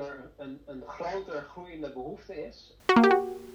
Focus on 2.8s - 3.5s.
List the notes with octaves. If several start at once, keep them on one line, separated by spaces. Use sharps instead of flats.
F#4
A#3
G4
F#4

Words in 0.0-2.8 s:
er een, een groter groeiende behoefte is